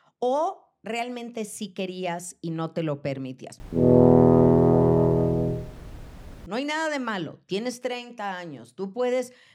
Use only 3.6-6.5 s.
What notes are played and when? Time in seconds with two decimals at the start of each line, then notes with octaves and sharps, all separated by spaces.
3.75 E2 B2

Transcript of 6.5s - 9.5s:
No hay nada de malo, tienes 30 años, tú puedes